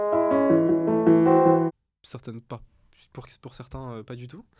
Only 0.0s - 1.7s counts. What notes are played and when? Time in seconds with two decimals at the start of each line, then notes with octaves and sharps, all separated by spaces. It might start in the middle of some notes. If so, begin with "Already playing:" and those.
Already playing: G#3
0.12 E4
0.31 C#4
0.50 E3
0.69 E3
0.87 A3
1.07 E3
1.26 C4 F#4
1.45 E3